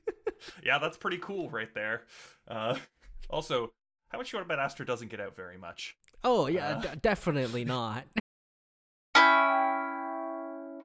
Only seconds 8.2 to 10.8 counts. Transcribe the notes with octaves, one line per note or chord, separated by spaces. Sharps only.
C#4 E4 G5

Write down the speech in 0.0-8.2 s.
yeah, that's pretty cool right there. Uh, also, how much you want to bet doesn't get out very much? Oh yeah, Uh. d- definitely not.